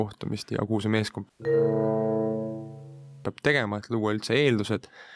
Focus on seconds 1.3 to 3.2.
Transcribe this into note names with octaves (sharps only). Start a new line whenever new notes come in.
A2 C#3 A#4